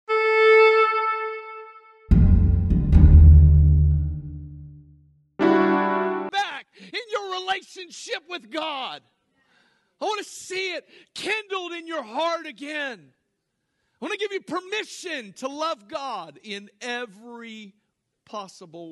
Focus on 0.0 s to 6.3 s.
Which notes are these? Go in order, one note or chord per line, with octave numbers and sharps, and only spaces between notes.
A4
F2
D3
D#2 D3
G3 D4 E4 F#4